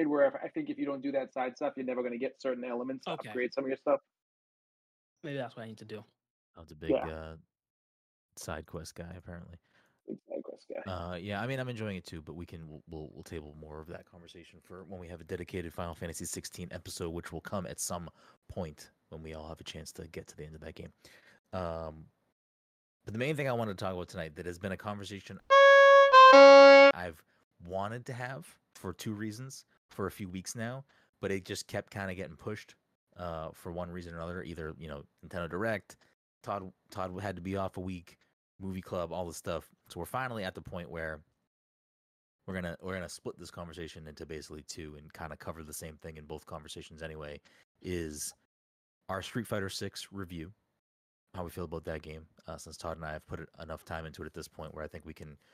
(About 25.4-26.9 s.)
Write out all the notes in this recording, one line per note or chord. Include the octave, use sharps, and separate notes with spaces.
C#5
C5
C#4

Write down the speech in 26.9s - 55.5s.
I've wanted to have for two reasons for a few weeks now, but it just kept kind of getting pushed uh, for one reason or another. Either you know Nintendo Direct, Todd Todd had to be off a week, movie club, all this stuff. So we're finally at the point where we're gonna we're gonna split this conversation into basically two and kind of cover the same thing in both conversations anyway. Is our Street Fighter Six review, how we feel about that game? Uh, since Todd and I have put enough time into it at this point, where I think we can